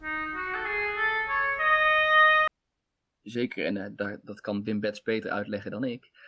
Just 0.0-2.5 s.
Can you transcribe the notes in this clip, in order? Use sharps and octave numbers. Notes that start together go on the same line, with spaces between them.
D#4
F#4
A4
G#4
A4
C#5
D#5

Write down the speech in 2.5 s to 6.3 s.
zeker, en uh, daar, dat kan Wim Bets beter uitleggen dan ik,